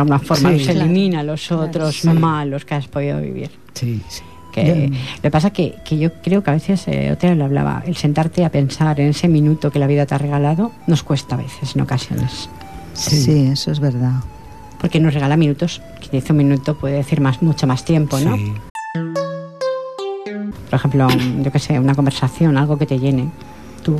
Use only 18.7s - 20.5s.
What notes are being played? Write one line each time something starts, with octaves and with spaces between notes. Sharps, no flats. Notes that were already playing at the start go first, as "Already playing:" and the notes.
A5
E3
C#5
C5
G4
G#3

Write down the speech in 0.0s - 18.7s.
alguna forma Sí. los Claro. elimina a los otros sí. malos que has podido vivir. sí, sí. Que. Lo que pasa que, que yo creo que a veces, eh, otra lo hablaba, el sentarte a pensar en ese minuto que la vida te ha regalado nos cuesta a veces, en ocasiones. Sí, Sí. eso es verdad. Porque nos regala minutos, que dice un minuto puede decir más, mucho más tiempo, ¿no? Sí.